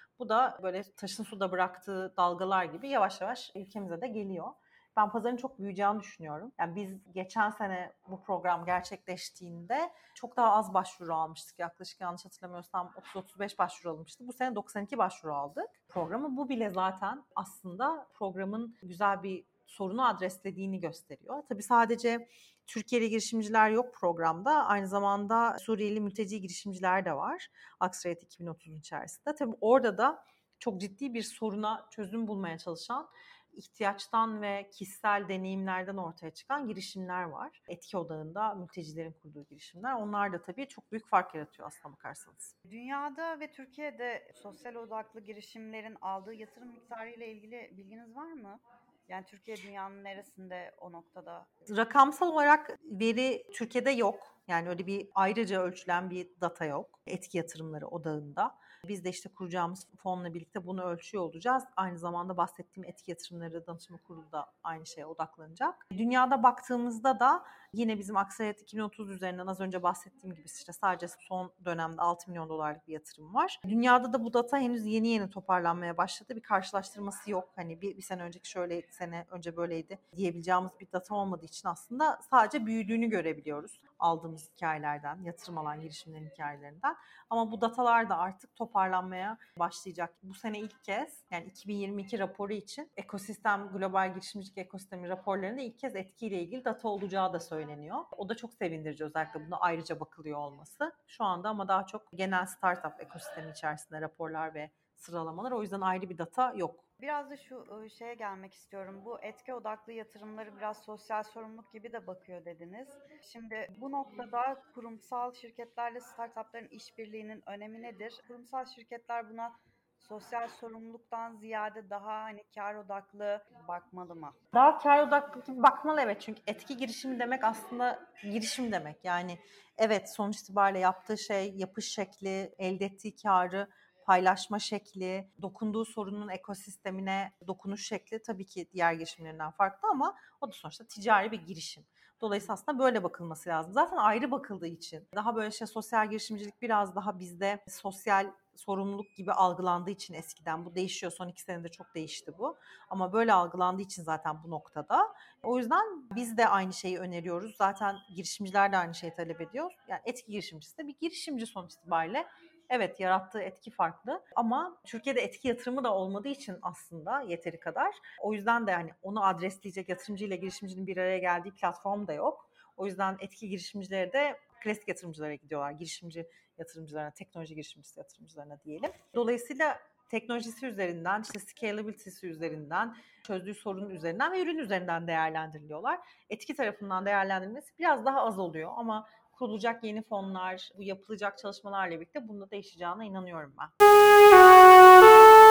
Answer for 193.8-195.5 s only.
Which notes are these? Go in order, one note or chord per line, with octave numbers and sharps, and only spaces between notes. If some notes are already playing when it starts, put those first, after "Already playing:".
Already playing: G#4
F#4
A4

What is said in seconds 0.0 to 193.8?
Bu da böyle taşın suda bıraktığı dalgalar gibi yavaş yavaş ülkemize de geliyor. Ben pazarın çok büyüyeceğini düşünüyorum. Yani biz geçen sene bu program gerçekleştiğinde çok daha az başvuru almıştık. Yaklaşık yanlış hatırlamıyorsam 30-35 başvuru almıştı. Bu sene 92 başvuru aldık programı. Bu bile zaten aslında programın güzel bir sorunu adreslediğini gösteriyor. Tabii sadece Türkiye'li girişimciler yok programda. Aynı zamanda Suriyeli mülteci girişimciler de var. Aksaray 2030'un içerisinde. Tabii orada da çok ciddi bir soruna çözüm bulmaya çalışan ihtiyaçtan ve kişisel deneyimlerden ortaya çıkan girişimler var. Etki odağında mültecilerin kurduğu girişimler. Onlar da tabii çok büyük fark yaratıyor aslına bakarsanız. Dünyada ve Türkiye'de sosyal odaklı girişimlerin aldığı yatırım miktarı ile ilgili bilginiz var mı? Yani Türkiye dünyanın neresinde o noktada? Rakamsal olarak veri Türkiye'de yok. Yani öyle bir ayrıca ölçülen bir data yok. Etki yatırımları odağında. Biz de işte kuracağımız fonla birlikte bunu ölçüyor olacağız. Aynı zamanda bahsettiğim etki yatırımları danışma kurulu da aynı şeye odaklanacak. Dünyada baktığımızda da yine bizim Aksarayet 2030 üzerinden az önce bahsettiğim gibi işte sadece son dönemde 6 milyon dolarlık bir yatırım var. Dünyada da bu data henüz yeni yeni toparlanmaya başladı. Bir karşılaştırması yok. Hani bir, bir sene önceki şöyle sene önce böyleydi diyebileceğimiz bir data olmadığı için aslında sadece büyüdüğünü görebiliyoruz aldığımız hikayelerden, yatırım alan girişimlerin hikayelerinden. Ama bu datalar da artık toparlanmaya başlayacak. Bu sene ilk kez yani 2022 raporu için ekosistem, global girişimcilik ekosistemi raporlarında ilk kez etkiyle ilgili data olacağı da söyleniyor. O da çok sevindirici özellikle buna ayrıca bakılıyor olması. Şu anda ama daha çok genel startup ekosistemi içerisinde raporlar ve sıralamalar. O yüzden ayrı bir data yok. Biraz da şu şeye gelmek istiyorum. Bu etki odaklı yatırımları biraz sosyal sorumluluk gibi de bakıyor dediniz. Şimdi bu noktada kurumsal şirketlerle startupların işbirliğinin önemi nedir? Kurumsal şirketler buna sosyal sorumluluktan ziyade daha hani kar odaklı bakmalı mı? Daha kar odaklı gibi bakmalı evet çünkü etki girişimi demek aslında girişim demek. Yani evet sonuç itibariyle yaptığı şey, yapış şekli, elde ettiği karı paylaşma şekli, dokunduğu sorunun ekosistemine dokunuş şekli tabii ki diğer girişimlerinden farklı ama o da sonuçta ticari bir girişim. Dolayısıyla aslında böyle bakılması lazım. Zaten ayrı bakıldığı için daha böyle şey sosyal girişimcilik biraz daha bizde sosyal sorumluluk gibi algılandığı için eskiden bu değişiyor. Son iki senede çok değişti bu. Ama böyle algılandığı için zaten bu noktada. O yüzden biz de aynı şeyi öneriyoruz. Zaten girişimciler de aynı şeyi talep ediyor. Yani etki girişimcisi de bir girişimci sonuç itibariyle Evet yarattığı etki farklı ama Türkiye'de etki yatırımı da olmadığı için aslında yeteri kadar. O yüzden de hani onu adresleyecek yatırımcı ile girişimcinin bir araya geldiği platform da yok. O yüzden etki girişimcileri de klasik yatırımcılara gidiyorlar. Girişimci yatırımcılarına, teknoloji girişimcisi yatırımcılarına diyelim. Dolayısıyla teknolojisi üzerinden, işte scalability'si üzerinden, çözdüğü sorunun üzerinden ve ürün üzerinden değerlendiriliyorlar. Etki tarafından değerlendirilmesi biraz daha az oluyor ama kurulacak yeni fonlar, bu yapılacak çalışmalarla birlikte bunda değişeceğine inanıyorum ben.